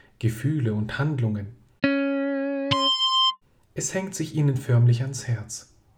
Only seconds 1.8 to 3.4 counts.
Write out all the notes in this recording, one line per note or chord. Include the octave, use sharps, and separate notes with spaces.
C#4
C6